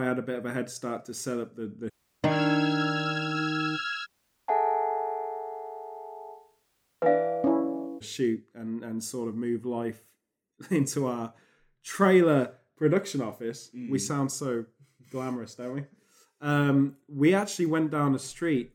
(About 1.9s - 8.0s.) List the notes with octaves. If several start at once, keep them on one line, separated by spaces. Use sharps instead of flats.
D#3 D4 D#4 E6 F6 G#6
G#4 A4 E5 F#5 G#5 A5
E3 D4 B4 F5
C#4 E4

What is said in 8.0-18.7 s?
shoot and, and sort of move life into our trailer production office, we sound so glamorous, don't we? Um, we actually went down the street,